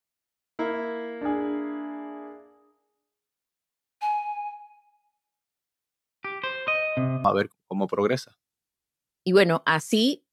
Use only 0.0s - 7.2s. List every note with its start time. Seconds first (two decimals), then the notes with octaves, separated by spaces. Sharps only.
0.59 A#3 E4
1.21 D4 G#4
4.01 G#5
6.25 G4
6.44 C5
6.68 D#5
6.97 C3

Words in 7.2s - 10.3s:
a ver cómo progresa. Y bueno, así